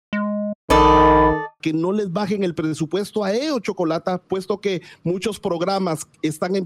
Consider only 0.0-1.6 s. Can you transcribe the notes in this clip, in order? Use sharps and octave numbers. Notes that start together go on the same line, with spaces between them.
G#3
A#1 D#3 A4 D5 D#5 B5